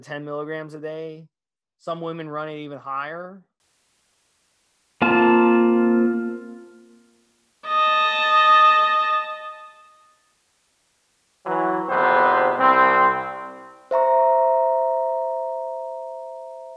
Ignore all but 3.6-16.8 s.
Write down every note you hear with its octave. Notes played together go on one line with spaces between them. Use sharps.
A#3 C4 F4 A5
D#5 A5
E3 F#3
G#1 F2 C3 B3 C5
C2 C4
C5 E5 A#5 C#6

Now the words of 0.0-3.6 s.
10 milligrams a day. Some women run it even higher,